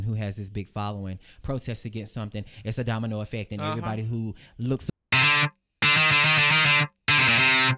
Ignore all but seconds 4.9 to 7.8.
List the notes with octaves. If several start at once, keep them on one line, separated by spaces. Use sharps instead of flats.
C3
D3
D3
D#3
D3
D#3
D3
D#3
D3
D3
C3
A#2
C3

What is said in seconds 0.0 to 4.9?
who has this big following protests against something, it's a domino effect, and Uh-huh. everybody who looks